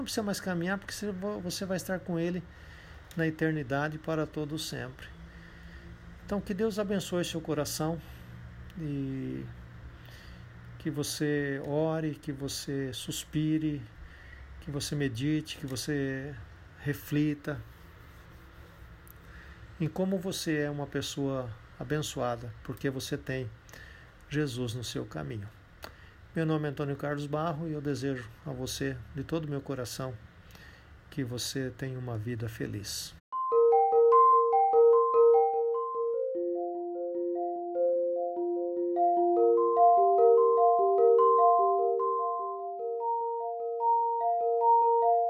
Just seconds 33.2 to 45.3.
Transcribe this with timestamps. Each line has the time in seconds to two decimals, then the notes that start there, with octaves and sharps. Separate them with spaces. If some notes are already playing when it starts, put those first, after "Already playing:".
33.32 C6
33.52 A#4
33.72 G5
33.92 A#4
34.12 C6
34.33 A#4
34.53 G5
34.73 A#4
34.93 C6
35.14 A#4
35.34 G5
35.54 A#4
35.74 C6
35.95 A#4
36.14 C5
36.35 F4
36.55 F5
36.75 F4
36.95 C5
37.15 F4
37.35 F5
37.56 F4
37.75 C5
37.96 F4
38.16 F5
38.37 F4
38.56 C5
38.77 F4
38.96 F5
39.17 F4
39.37 A#4
39.57 C6
39.77 F5
39.97 G4
40.18 A#4
40.37 C6
40.57 F5
40.79 G4
40.98 A#4
41.19 C6
41.38 F5
41.59 G4
41.79 A#4
41.99 C6
42.19 F5
42.39 G4
42.59 F5
42.79 A#4
43.00 A#5
43.21 A#4
43.40 F5
43.60 A#4
43.80 A#5
44.01 A#4
44.21 F5
44.41 A#4
44.61 A#5
44.82 A#4
45.02 F5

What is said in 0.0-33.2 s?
precisa mais caminhar, porque você vai estar com ele na eternidade para todo sempre. Então que Deus abençoe seu coração e que você ore, que você suspire, que você medite, que você reflita em como você é uma pessoa abençoada, porque você tem Jesus no seu caminho. Meu nome é Antônio Carlos Barro e eu desejo a você, de todo o meu coração, que você tenha uma vida feliz.